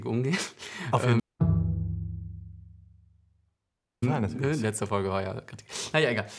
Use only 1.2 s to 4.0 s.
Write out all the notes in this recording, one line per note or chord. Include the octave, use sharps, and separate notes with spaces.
D2 G2 D#3 E3